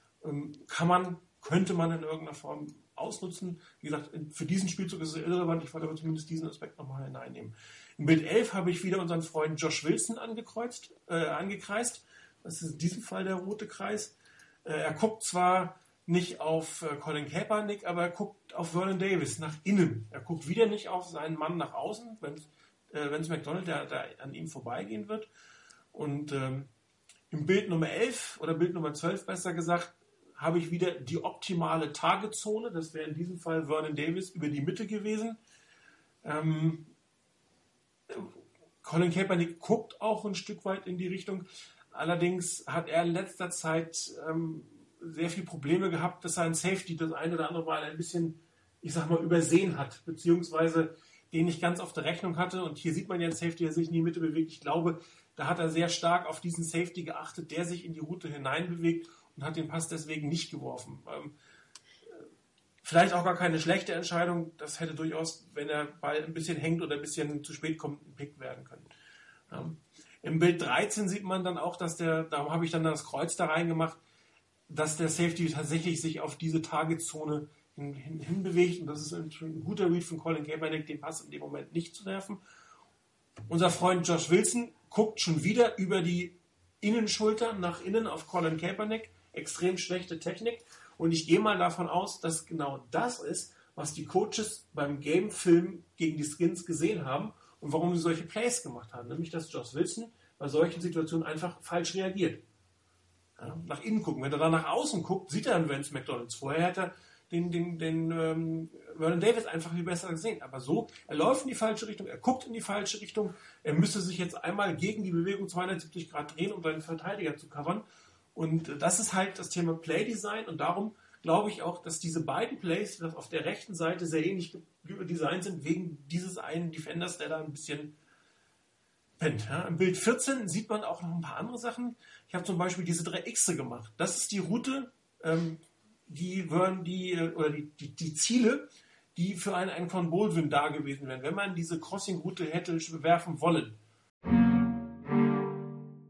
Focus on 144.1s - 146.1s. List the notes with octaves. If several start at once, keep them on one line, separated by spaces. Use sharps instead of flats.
E2 C#3 F#3 A#3
D3 G3 A#3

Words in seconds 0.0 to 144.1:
ähm, kann man, könnte man in irgendeiner Form ausnutzen. Wie gesagt, für diesen Spielzug ist es irrelevant, ich wollte aber zumindest diesen Aspekt nochmal hineinnehmen. Im Bild 11 habe ich wieder unseren Freund Josh Wilson angekreuzt, äh, angekreist. Das ist in diesem Fall der rote Kreis. Äh, er guckt zwar nicht auf äh, Colin Kaepernick, aber er guckt auf Vernon Davis nach innen. Er guckt wieder nicht auf seinen Mann nach außen, wenn äh, es McDonald der, der an ihm vorbeigehen wird. Und ähm, im Bild Nummer 11 oder Bild Nummer 12 besser gesagt, habe ich wieder die optimale Targetzone. Das wäre in diesem Fall Vernon Davis über die Mitte gewesen. Ähm, Colin Kaepernick guckt auch ein Stück weit in die Richtung, Allerdings hat er in letzter Zeit ähm, sehr viel Probleme gehabt, dass sein Safety das eine oder andere Mal ein bisschen, ich sag mal, übersehen hat, beziehungsweise den nicht ganz auf der Rechnung hatte. Und hier sieht man ja einen Safety, der sich in die Mitte bewegt. Ich glaube, da hat er sehr stark auf diesen Safety geachtet, der sich in die Route hineinbewegt und hat den Pass deswegen nicht geworfen. Ähm, vielleicht auch gar keine schlechte Entscheidung. Das hätte durchaus, wenn er Ball ein bisschen hängt oder ein bisschen zu spät kommt, ein Pick werden können. Ähm, im Bild 13 sieht man dann auch, dass der, darum habe ich dann das Kreuz da reingemacht, dass der Safety tatsächlich sich auf diese Targetzone hin, hin, hinbewegt. Und das ist ein, ein guter Read von Colin Kaepernick, den Pass in dem Moment nicht zu werfen. Unser Freund Josh Wilson guckt schon wieder über die Innenschulter nach innen auf Colin Kaepernick. Extrem schlechte Technik. Und ich gehe mal davon aus, dass genau das ist, was die Coaches beim Game-Film gegen die Skins gesehen haben und warum sie solche Plays gemacht haben. Nämlich, dass Josh Wilson bei solchen Situationen einfach falsch reagiert. Ja, nach innen gucken. Wenn er dann nach außen guckt, sieht er einen Vance McDonalds. Vorher hätte er den, den, den ähm, Vernon Davis einfach viel besser gesehen. Aber so, er läuft in die falsche Richtung, er guckt in die falsche Richtung. Er müsste sich jetzt einmal gegen die Bewegung 270 Grad drehen, um seinen Verteidiger zu covern. Und das ist halt das Thema Playdesign und darum glaube ich auch, dass diese beiden Plays auf der rechten Seite sehr ähnlich designt sind, wegen dieses einen Defenders, der da ein bisschen pennt. Ja. Im Bild 14 sieht man auch noch ein paar andere Sachen. Ich habe zum Beispiel diese drei Xe gemacht. Das ist die Route, ähm, die würden die, äh, oder die, die, die Ziele, die für einen Anquan Baldwin da gewesen wären, wenn man diese Crossing-Route hätte werfen wollen.